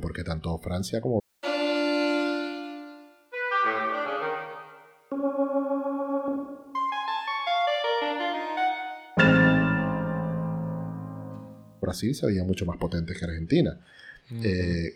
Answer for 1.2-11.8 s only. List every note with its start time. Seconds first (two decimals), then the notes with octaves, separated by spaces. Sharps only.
1.43 D4 F4
3.33 B4
3.51 G4
3.64 A2
3.78 G4
3.92 D4
4.05 C#3
4.21 D#3
5.12 C#4
6.75 C6
6.92 G#5
7.08 A5
7.27 C#6
7.47 F5
7.67 D5
7.84 A#4
8.02 D4
8.20 F4
8.33 D#4
8.57 F#5
9.17 A1 G#2 C4 F6 A6 E7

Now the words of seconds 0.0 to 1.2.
porque tanto Francia como